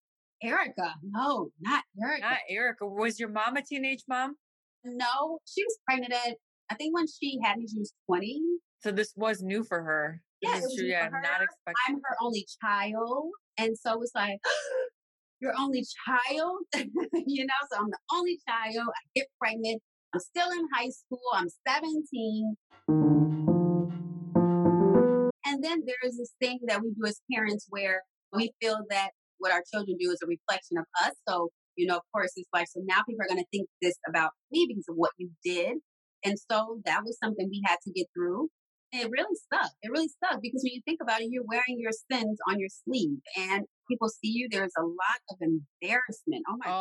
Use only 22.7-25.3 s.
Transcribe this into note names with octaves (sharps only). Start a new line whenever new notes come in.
D#3
D3
D#3
F3
F3
F3
G3
B3